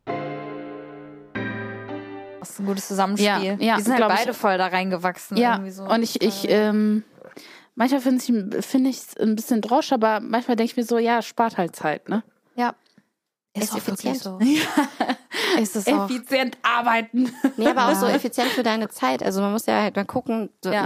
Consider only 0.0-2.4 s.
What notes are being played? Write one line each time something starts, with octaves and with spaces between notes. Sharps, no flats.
D3 G#3 F4 C5 C7
A2 G3 C4 G6 A#6 D7
D4 G4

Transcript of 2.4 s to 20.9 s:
Ist ein gutes Zusammenspiel. Ja, ja, Wir sind halt glaub ich- beide voll da reingewachsen. Ja, so. und ich, ich, ähm, manchmal finde ich finde ich ein bisschen drosch, aber manchmal denke ich mir so, ja, spart halt Zeit, ne? ja. Ist auch wirklich effizient. so. Ist es auch. Effizient arbeiten. Nee, aber auch so Ja. effizient für deine Zeit. Also man muss ja halt mal gucken, so, Ja.